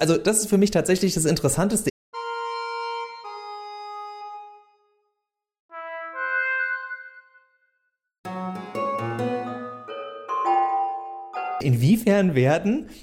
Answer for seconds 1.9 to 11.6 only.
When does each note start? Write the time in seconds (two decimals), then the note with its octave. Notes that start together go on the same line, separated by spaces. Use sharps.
2.14 A#4 C6 F6
3.24 G#4 D#6
5.72 E4
6.15 C5 F#6
8.25 F#3
8.55 G#3
8.75 C#5
8.98 A#2
9.19 B3
9.46 D#5 D#6
9.88 A4 A#4 C#5
10.28 G4 A4 A#4 D5 C6 C#6
10.44 F4 D#5 G5 A5 B5
11.33 G4 B4 D5 F#5 A5 D#6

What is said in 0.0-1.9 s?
Also das ist für mich tatsächlich das Interessanteste.